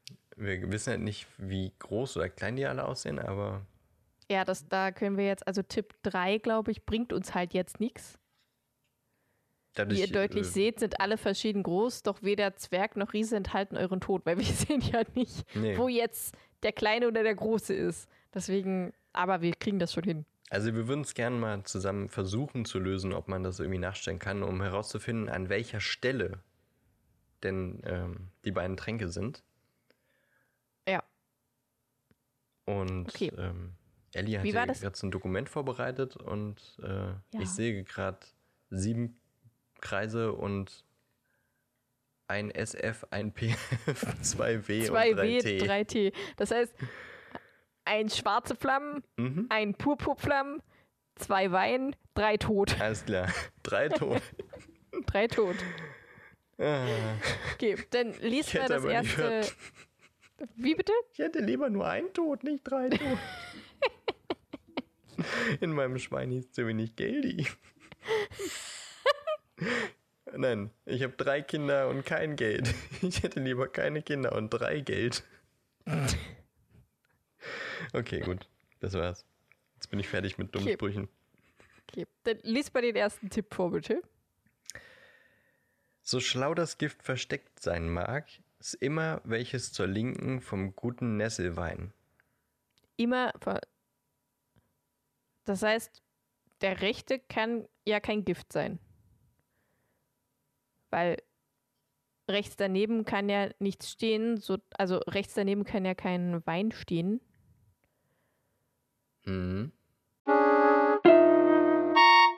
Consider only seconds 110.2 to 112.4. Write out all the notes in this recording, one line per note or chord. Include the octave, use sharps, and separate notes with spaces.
C#4 D4 G#4
G2 D#4 F4 E5
A#5 C#6